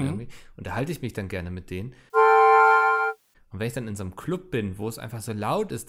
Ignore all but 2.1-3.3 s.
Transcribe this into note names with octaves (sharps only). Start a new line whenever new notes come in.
A4 G5 C6 F6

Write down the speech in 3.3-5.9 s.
Und wenn ich dann in so einem Club bin, wo es einfach so laut ist,